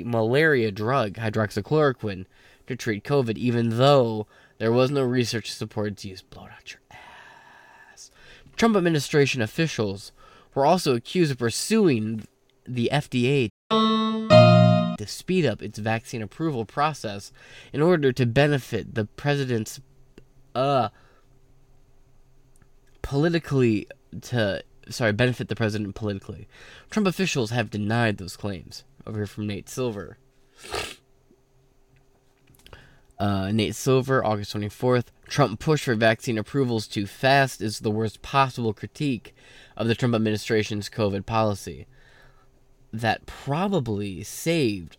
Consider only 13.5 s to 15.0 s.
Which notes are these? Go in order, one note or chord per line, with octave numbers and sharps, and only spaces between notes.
A3
A#2 F3 D#5 F5 C6